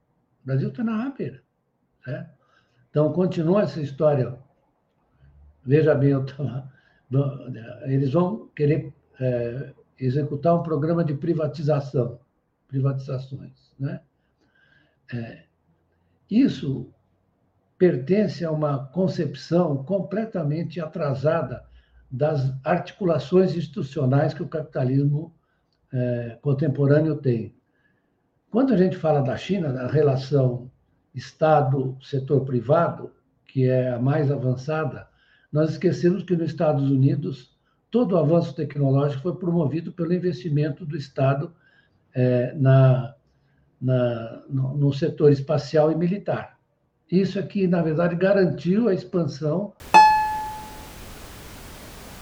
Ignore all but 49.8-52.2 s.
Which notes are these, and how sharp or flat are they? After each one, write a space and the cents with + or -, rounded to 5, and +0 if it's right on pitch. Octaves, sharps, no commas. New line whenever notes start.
A5 -40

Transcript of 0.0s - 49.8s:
O Brasil está na rabeira. Né? Então, continua essa história. Veja bem, eles vão querer é, executar um programa de privatização, privatizações. Né? É, isso pertence a uma concepção completamente atrasada das articulações institucionais que o capitalismo é, contemporâneo tem. Quando a gente fala da China, da relação Estado-setor privado, que é a mais avançada, nós esquecemos que nos Estados Unidos todo o avanço tecnológico foi promovido pelo investimento do Estado é, na, na, no, no setor espacial e militar. Isso aqui, na verdade, garantiu a expansão